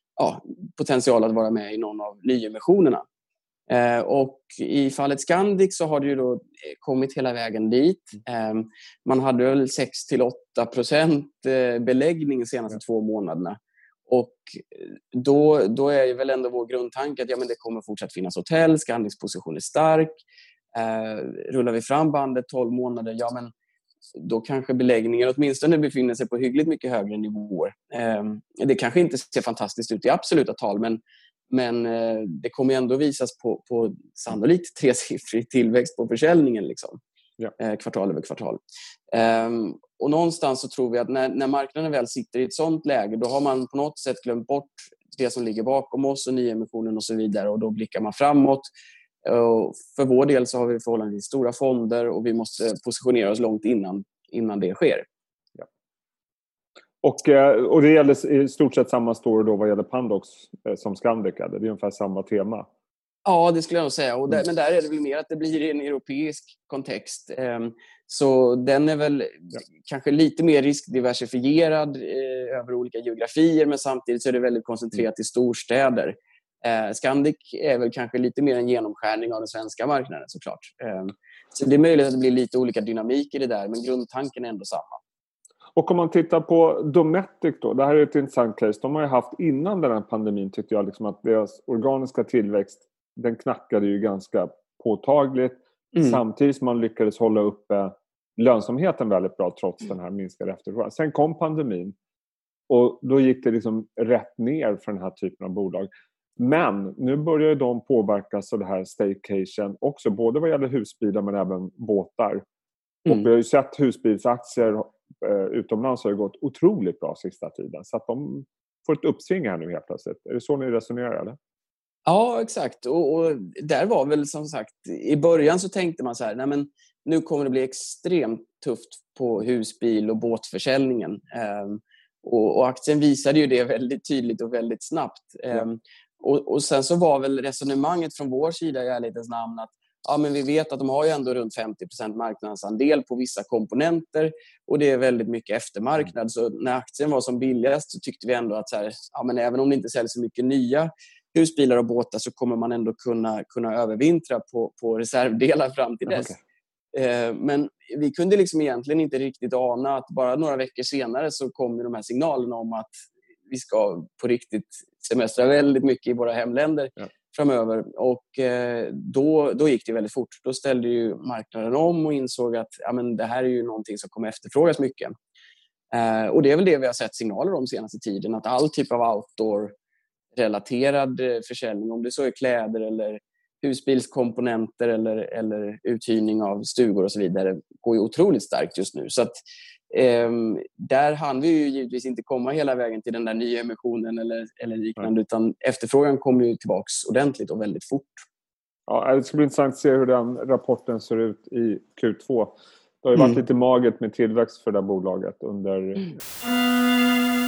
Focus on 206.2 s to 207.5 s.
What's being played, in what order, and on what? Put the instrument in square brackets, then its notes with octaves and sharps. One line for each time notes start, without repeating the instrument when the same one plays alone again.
[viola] B3 F5